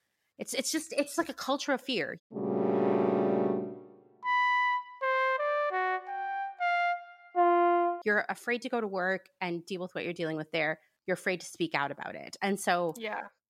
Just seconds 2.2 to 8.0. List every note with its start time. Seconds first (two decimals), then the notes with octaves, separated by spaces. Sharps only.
2.34 A#2 C#3 G3 A3 D4 F#4
4.25 B5
5.02 C5
5.39 D5
5.72 F#4
6.08 G5
6.60 F5
7.36 F4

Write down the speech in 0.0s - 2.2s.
It's it's just it's like a culture of fear.